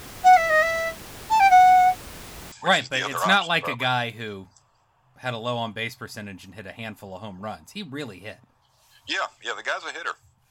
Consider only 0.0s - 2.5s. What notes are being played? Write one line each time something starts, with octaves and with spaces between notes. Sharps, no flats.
F#5
E5
D#5
E5
A5
G5
F#5